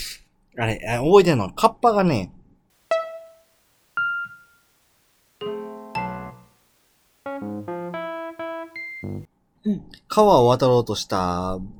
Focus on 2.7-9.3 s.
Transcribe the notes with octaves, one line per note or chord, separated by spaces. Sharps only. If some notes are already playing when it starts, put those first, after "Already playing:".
E5
F6
A3 C4 G#4
B1 B4 A5 C7
C#4
G#2
F3
E4
E4
C7
G1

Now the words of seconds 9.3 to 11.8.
うん川を渡ろうとした